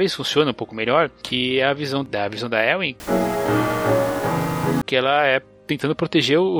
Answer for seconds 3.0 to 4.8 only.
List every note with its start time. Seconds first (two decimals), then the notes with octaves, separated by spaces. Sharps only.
3.07 B2 F#3 A#3 E4 G#4
3.45 B1 A#2 G#3 D#4
3.84 A#1 A#2 G#3 C#4 F#4
4.23 F#1 E2 B2
4.62 C#3 E3 G#3 B3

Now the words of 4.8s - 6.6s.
que ela é tentando proteger o